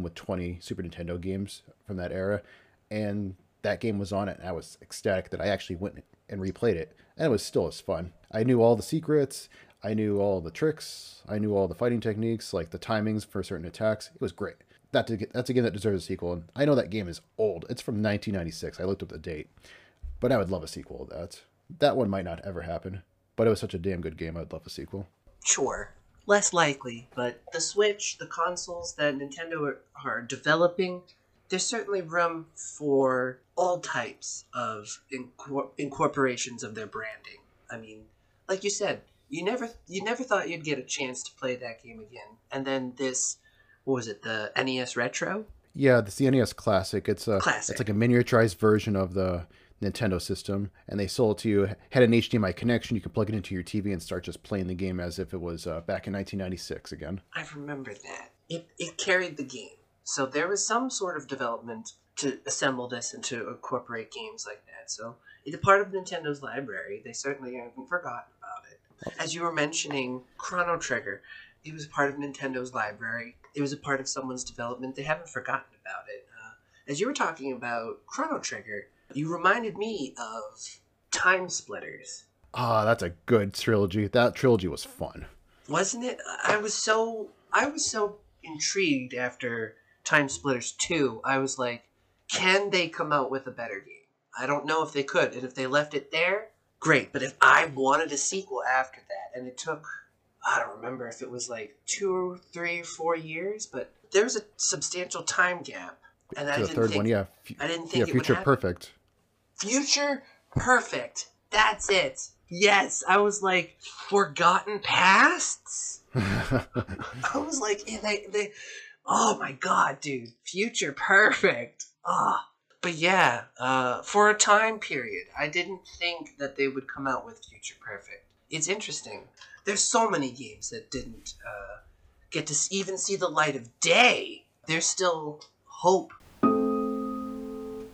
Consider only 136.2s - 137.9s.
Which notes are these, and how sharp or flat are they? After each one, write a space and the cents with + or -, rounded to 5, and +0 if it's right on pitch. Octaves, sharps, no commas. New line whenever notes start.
A3 -20 C4 +0 D#6 +0